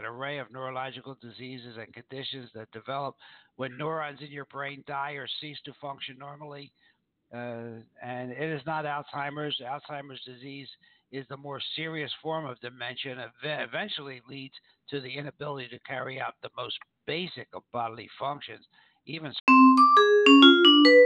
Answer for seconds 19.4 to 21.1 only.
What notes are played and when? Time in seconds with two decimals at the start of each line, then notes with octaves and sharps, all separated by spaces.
19.48 C4
19.77 D6
19.97 G#4
20.26 C#4
20.42 F4
20.65 D4
20.85 B4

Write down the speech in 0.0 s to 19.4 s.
an array of neurological diseases and conditions that develop when neurons in your brain die or cease to function normally. Uh, and it is not Alzheimer's. Alzheimer's disease is the more serious form of dementia and eventually leads to the inability to carry out the most basic of bodily functions, even